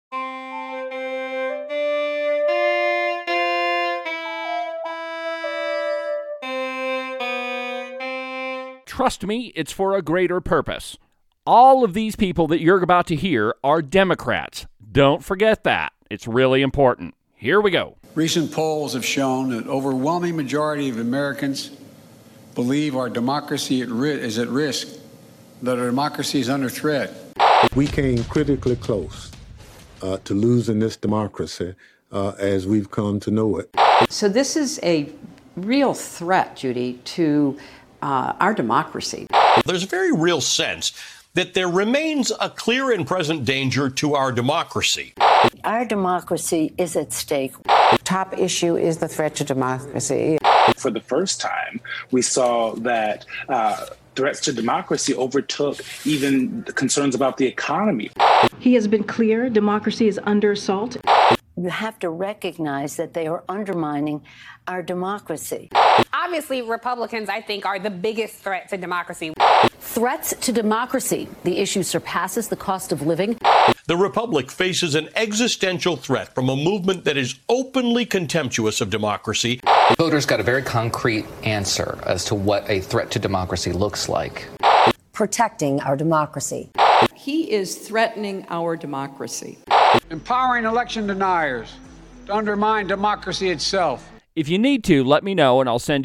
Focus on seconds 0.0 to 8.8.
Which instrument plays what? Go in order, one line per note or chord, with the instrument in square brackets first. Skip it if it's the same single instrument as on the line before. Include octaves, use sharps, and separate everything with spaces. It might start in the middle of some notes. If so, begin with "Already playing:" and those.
[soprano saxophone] C4 [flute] C6
[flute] A5
C5
[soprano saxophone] C4 [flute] C5
[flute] C5
C5
D5
[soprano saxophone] D4 [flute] D5
[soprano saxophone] F4
[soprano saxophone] F4 [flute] C5
[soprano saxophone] E4 [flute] B5
[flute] A5
F5
E5
[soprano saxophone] E4 [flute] B5
[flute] E5
D5
[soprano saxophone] C4 [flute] C5
[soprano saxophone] B3
C4